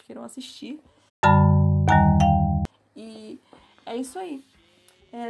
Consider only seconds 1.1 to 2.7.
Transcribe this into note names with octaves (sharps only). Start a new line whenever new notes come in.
F#2 D3 G3 A5 B5
D#2 D#3 G3 G#5 A#5
F5 G5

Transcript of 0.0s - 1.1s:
queiram assistir.